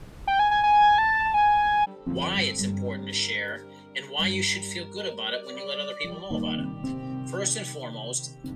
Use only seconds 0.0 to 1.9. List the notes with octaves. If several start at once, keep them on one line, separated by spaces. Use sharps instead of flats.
G5
G#5
G#5
G#5
A5
G#5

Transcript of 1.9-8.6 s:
why it's important to share and why you should feel good about it when you let other people know about it. First and foremost,